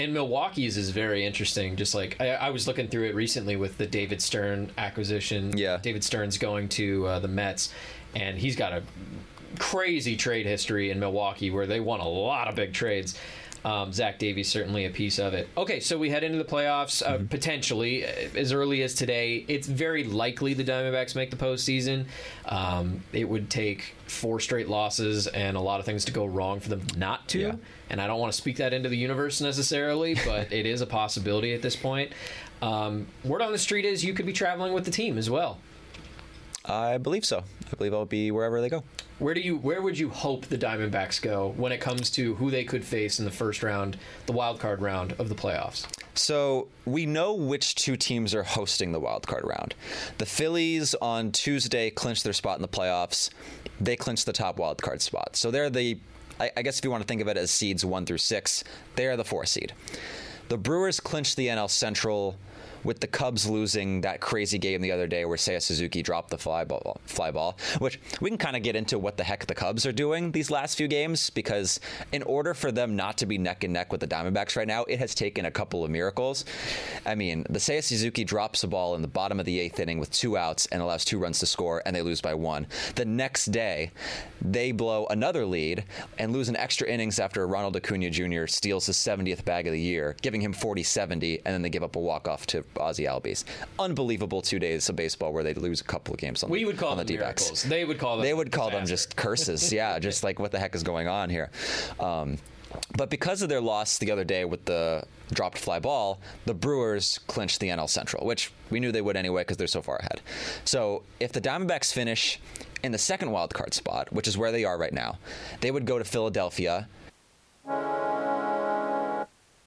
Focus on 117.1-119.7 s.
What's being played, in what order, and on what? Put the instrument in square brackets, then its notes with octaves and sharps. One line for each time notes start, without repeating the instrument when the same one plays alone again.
[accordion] D3 E3 G#3 C#4